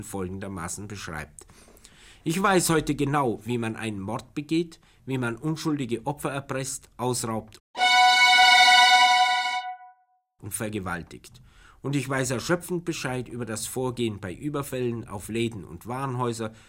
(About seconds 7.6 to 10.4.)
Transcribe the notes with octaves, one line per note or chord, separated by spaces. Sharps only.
F#5 B5